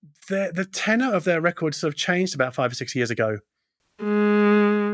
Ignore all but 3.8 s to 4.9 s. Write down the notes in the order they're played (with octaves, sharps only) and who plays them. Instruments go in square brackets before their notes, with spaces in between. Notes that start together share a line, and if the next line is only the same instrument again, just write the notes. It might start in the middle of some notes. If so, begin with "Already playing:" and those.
[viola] G#3